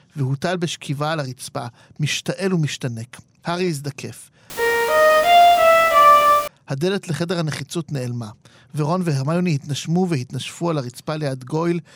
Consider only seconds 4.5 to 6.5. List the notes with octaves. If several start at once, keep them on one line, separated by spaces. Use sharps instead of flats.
A#4
D#5
F5
E5
D5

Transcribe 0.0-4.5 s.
והוטל בשכיבה על הרצפה, משתעל ומשתנק. הארי הזדקף.